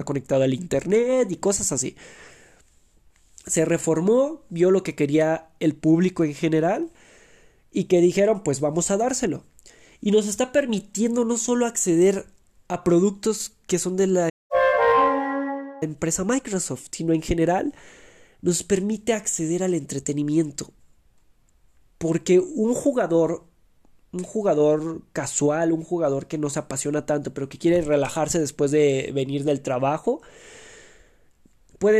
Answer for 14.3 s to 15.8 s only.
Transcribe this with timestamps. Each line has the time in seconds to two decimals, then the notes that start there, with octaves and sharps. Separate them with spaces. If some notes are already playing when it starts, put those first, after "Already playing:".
14.52 C5 D5 F5 C#6
14.78 A#4 G5 C6
14.96 C#4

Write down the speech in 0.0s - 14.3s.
conectado al Internet y cosas así. Se reformó, vio lo que quería el público en general y que dijeron pues vamos a dárselo. Y nos está permitiendo no solo acceder a productos que son de la